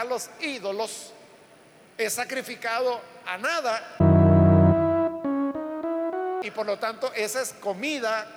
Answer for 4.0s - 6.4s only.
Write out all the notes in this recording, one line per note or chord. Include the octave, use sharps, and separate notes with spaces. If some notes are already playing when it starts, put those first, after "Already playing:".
Already playing: F#2 D#3 E4
C#4
D#4
E4
F#4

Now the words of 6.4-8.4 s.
y por lo tanto esa es comida,